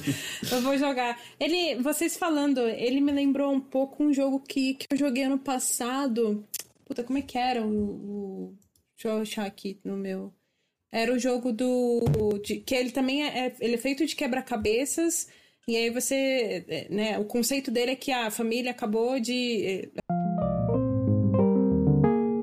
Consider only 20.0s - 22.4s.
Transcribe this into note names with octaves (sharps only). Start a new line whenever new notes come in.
F3 F5
G#3
D#5
C2 D5
A#2
A#4
C4 C5
G#2
G#2
G3
C5
G3 A#4
C4
D#2
D3
A#3 G#4